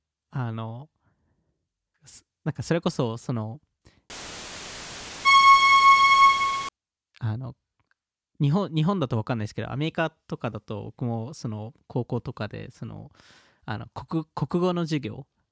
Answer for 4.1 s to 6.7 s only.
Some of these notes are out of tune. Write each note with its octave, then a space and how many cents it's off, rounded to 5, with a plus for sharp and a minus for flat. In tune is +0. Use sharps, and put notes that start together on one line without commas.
C#6 -20